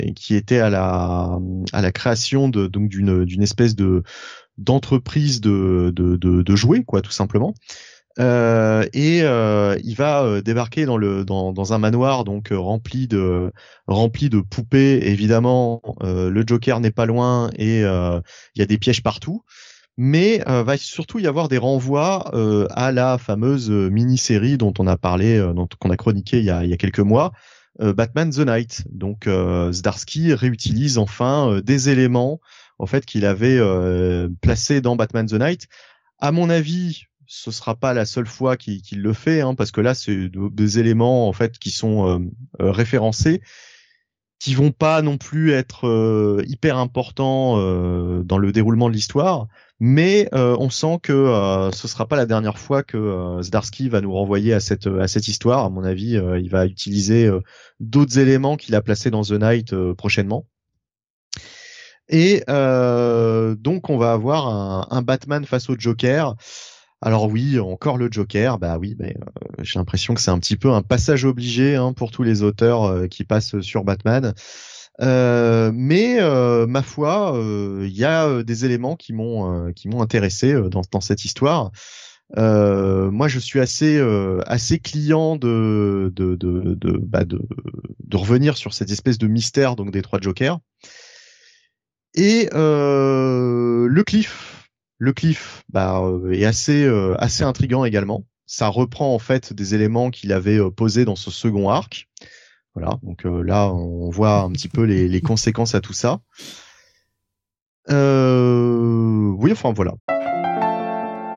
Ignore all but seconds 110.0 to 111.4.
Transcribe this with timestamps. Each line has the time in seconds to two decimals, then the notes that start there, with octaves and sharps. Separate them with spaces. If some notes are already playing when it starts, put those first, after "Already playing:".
110.08 C#4 E5
110.26 F5
110.33 F3
110.44 G5
110.56 A3
110.62 A5
110.80 A3
111.03 A3